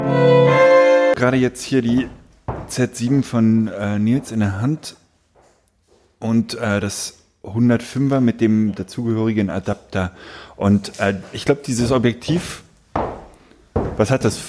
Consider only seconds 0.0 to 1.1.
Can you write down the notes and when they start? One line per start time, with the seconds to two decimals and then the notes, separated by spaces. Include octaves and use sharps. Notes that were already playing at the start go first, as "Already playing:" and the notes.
Already playing: C#3 F3 A3
0.09 B4
0.47 D4 F4 A4 C5 C#5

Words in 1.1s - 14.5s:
gerade jetzt hier die Z7 von äh, Nils in der Hand und äh, das 105er mit dem dazugehörigen Adapter. Und äh, ich glaube, dieses Objektiv, was hat das?